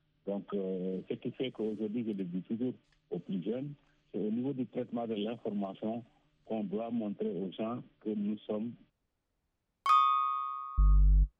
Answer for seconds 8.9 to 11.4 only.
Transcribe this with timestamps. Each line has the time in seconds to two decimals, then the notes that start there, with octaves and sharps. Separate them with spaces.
9.86 C#6 D#6
10.78 G1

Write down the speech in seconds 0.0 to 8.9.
Donc, ce qui fait qu'aujourd'hui, je le dis toujours aux plus jeunes, c'est au niveau du traitement de l'information qu'on doit montrer aux gens que nous sommes